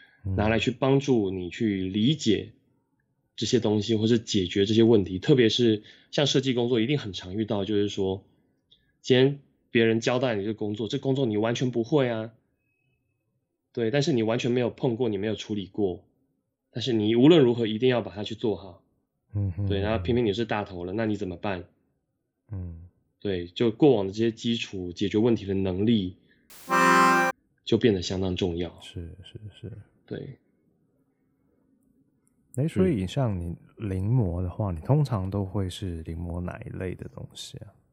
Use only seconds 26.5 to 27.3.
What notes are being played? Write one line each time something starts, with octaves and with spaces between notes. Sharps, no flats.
F3 G3 C4